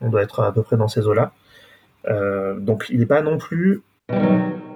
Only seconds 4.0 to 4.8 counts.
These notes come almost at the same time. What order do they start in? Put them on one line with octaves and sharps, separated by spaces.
B2 G3 E3 D#3 F#3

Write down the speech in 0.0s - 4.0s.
On doit être à peu près dans ces eaux-là. donc, il n'est pas non plus